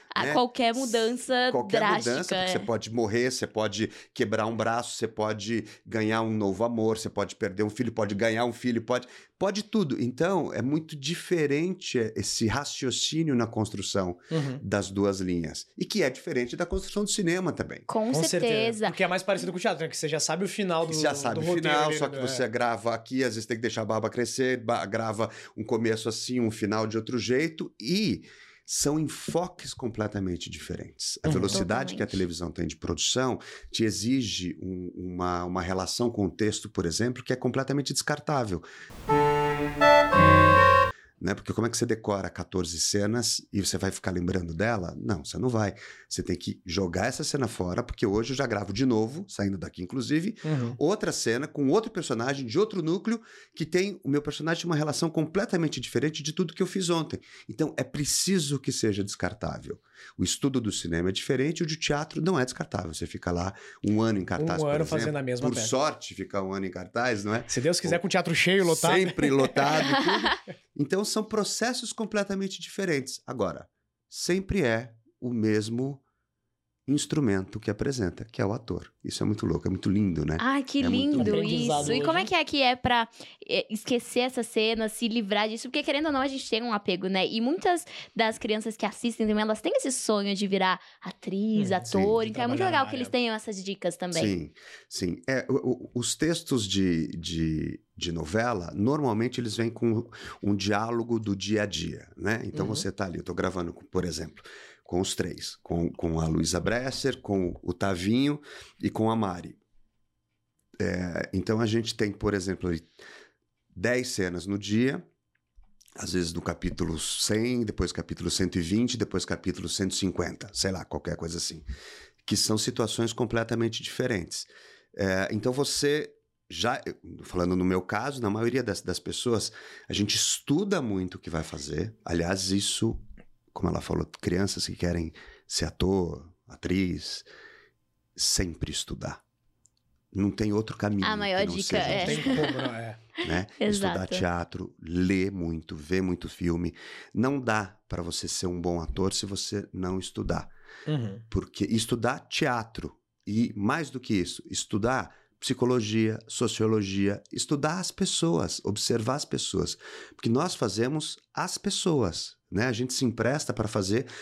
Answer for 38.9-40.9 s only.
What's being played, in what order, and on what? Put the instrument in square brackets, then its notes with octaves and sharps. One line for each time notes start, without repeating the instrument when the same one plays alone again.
[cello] D3 [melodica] A4
[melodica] D4 E5 A5
[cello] F#2 D#3 [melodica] C5 C#5
[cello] A#4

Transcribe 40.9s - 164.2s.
Né? Porque como é que você decora 14 cenas e você vai ficar lembrando dela? Não, você não vai. Você tem que jogar essa cena fora, porque hoje eu já gravo de novo, saindo daqui inclusive, Uhum. outra cena com outro personagem de outro núcleo que tem o meu personagem tem uma relação completamente diferente de tudo que eu fiz ontem. Então é preciso que seja descartável. O estudo do cinema é diferente, o de teatro não é descartável. Você fica lá um ano em cartaz, Um por ano exemplo. fazendo a mesma Por peça. sorte, ficar um ano em cartaz, não é? Se Deus quiser, com o teatro cheio, lotado. Sempre lotado tudo. Então são processos completamente diferentes. Agora, sempre é o mesmo instrumento que apresenta, que é o ator. Isso é muito louco, é muito lindo, né? Ai, que É lindo isso. E como é que é que é pra é, esquecer essa cena, se livrar disso? Porque querendo ou não, a gente tem um apego, né? E muitas das crianças que assistem também, elas têm esse sonho de virar atriz, Hum, ator. sim, então é muito legal que eles tenham essas dicas também. Sim, sim. É, o- o- os textos de, de, de novela, normalmente eles vêm com um diálogo do dia a dia, né? Então Uhum. você tá ali, eu tô gravando, por exemplo, com os três, com, com a Luísa Bresser, com o Tavinho e com a Mari. É, então a gente tem, por exemplo, ali, 10 cenas no dia, às vezes do capítulo 100, depois capítulo 120, depois capítulo 150, sei lá, qualquer coisa assim. Que são situações completamente diferentes. É, então você já, falando no meu caso, na maioria das, das pessoas, a gente estuda muito o que vai fazer. Aliás, isso, como ela falou, crianças que querem ser ator, atriz, sempre estudar. Não tem outro caminho. A maior que não dica seja é- Não tem como, não é? né? Estudar teatro, ler muito, ver muito filme. Não dá para você ser um bom ator se você não estudar. Uhum. Porque estudar teatro e mais do que isso, estudar psicologia, sociologia, estudar as pessoas, observar as pessoas, porque nós fazemos as pessoas, né? A gente se empresta para fazer